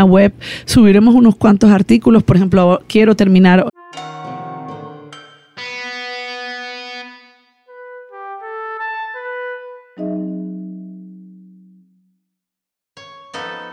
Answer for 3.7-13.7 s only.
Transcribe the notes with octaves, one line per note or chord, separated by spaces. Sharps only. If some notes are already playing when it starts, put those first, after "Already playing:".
F4
D#3 C#4 F#5
C3 F3
D3 C5
G6
B3
B4
G4
A4
A5
B4
F#3 C4 D#4 G#4 D#5 E5
C#5
F3 B3 D#4 A4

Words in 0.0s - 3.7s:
web subiremos unos cuantos artículos. Por ejemplo, quiero terminar